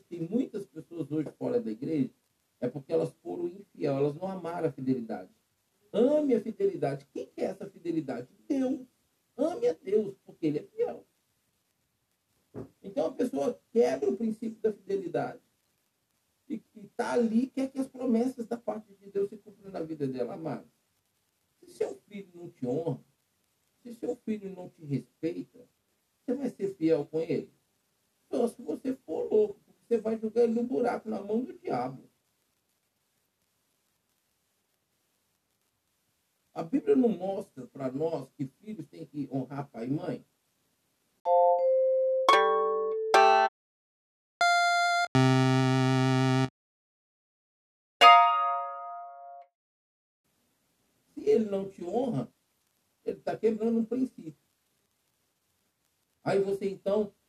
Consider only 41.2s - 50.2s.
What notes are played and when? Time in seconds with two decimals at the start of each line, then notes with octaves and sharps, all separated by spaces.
41.25 C5 F5 A5
41.59 C5
42.29 G3 A4 C#6
43.14 A3 G4
44.41 F5
45.15 C3
48.01 C#5 F5 A#5 D#6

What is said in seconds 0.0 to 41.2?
tem muitas pessoas hoje fora da igreja? É porque elas foram infiel, elas não amaram a fidelidade. Ame a fidelidade. Quem quer essa fidelidade? Deus. Ame a Deus, porque Ele é fiel. Então a pessoa quebra o princípio da fidelidade. E está ali, quer que as promessas da parte de Deus se cumpram na vida dela, amado. Se seu filho não te honra, se seu filho não te respeita, você vai ser fiel com ele? Só se você for louco, você vai jogar ele no buraco na mão do diabo. A Bíblia não mostra para nós que filhos têm que honrar pai e mãe?